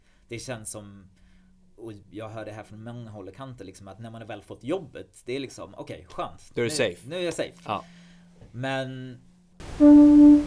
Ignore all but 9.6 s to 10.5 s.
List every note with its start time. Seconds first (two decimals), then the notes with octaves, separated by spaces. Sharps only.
9.80 D4